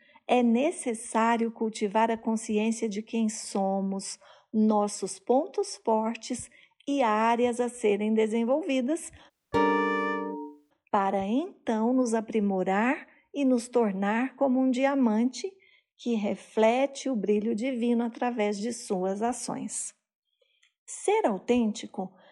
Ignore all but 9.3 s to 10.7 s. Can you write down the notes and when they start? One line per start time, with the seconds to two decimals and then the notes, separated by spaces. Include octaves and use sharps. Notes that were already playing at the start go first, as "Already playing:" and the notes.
9.54 G3 C#4 D4 A4 A#4 D5 A#5